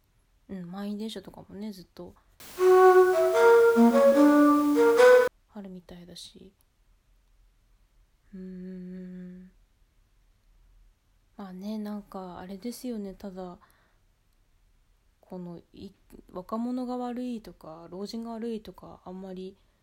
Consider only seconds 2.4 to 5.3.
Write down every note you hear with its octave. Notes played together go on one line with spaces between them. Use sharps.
F#4
E5
A#4
A#3
C#5
D4
A#4
B4